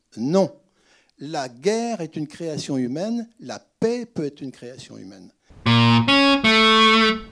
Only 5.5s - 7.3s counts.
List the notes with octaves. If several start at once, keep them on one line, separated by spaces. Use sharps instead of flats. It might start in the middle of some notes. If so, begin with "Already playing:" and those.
A#2
C#4
A3